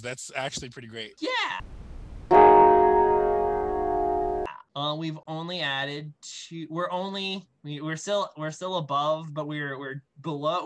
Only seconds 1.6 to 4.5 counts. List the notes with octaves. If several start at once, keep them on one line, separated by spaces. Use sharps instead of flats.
F#3 A#3 D#4 G#4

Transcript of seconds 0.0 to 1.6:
That's actually pretty great. Yeah.